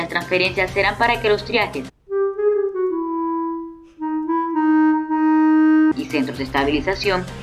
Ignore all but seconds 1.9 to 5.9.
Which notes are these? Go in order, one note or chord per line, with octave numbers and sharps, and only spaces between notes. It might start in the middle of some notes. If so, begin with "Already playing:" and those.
G4
G#4
G#4
G4
F#4
E4
D#4
E4
D#4
D#4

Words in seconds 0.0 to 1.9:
las transferencias serán para que los triajes